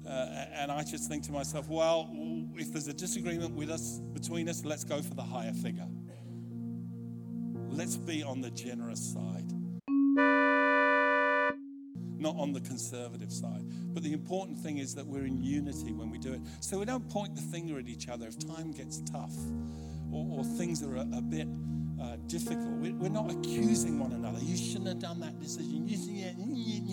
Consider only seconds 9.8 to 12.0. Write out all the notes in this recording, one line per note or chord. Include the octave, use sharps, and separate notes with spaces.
C#4
B4 D5